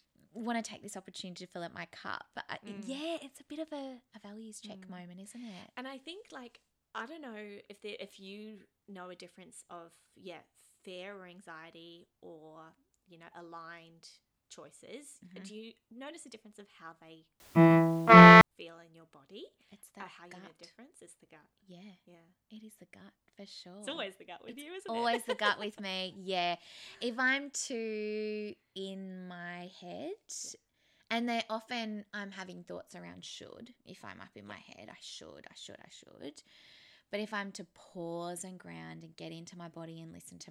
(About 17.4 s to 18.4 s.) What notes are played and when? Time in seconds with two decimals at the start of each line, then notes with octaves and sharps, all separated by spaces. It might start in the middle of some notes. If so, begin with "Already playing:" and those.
17.56 E3
18.09 F3 A3